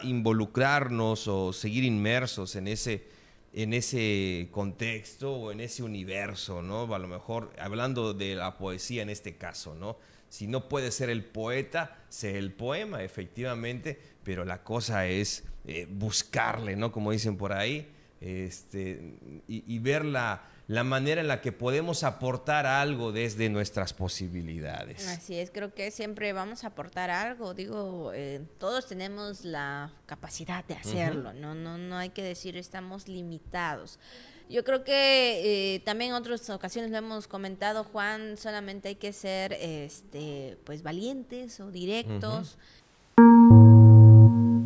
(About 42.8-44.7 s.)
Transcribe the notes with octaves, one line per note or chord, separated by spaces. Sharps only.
A#3
A2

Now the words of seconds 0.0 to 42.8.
involucrarnos o seguir inmersos en ese, en ese contexto o en ese universo, ¿no? A lo mejor hablando de la poesía en este caso, ¿no? Si no puede ser el poeta, sé el poema, efectivamente, pero la cosa es eh, buscarle, ¿no? Como dicen por ahí, este, y, y ver la, la manera en la que podemos aportar algo desde nuestras posibilidades. Así es, creo que siempre vamos a aportar algo. Digo, eh, todos tenemos la capacidad de hacerlo, no, no, no hay que decir estamos limitados. Yo creo que eh, también en otras ocasiones lo hemos comentado, Juan, solamente hay que ser este, pues valientes o directos